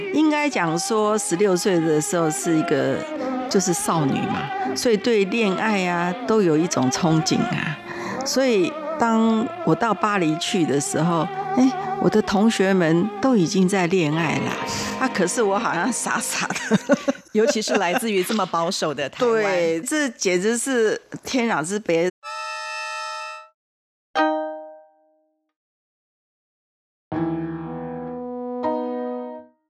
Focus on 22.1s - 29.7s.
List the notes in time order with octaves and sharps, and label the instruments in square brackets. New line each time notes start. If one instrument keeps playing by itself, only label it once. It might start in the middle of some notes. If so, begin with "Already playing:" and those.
[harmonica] D#5 A5 E6
[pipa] D#4 D#5 G5
[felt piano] D#2 E3 E4
[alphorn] B3
[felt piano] D#4 A#5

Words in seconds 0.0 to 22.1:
应该讲说，十六岁的时候是一个就是少女嘛，所以对恋爱啊都有一种憧憬啊。所以当我到巴黎去的时候，哎。我的同学们都已经在恋爱了，啊，可是我好像傻傻的，尤其是来自于这么保守的台湾，对，这简直是天壤之别。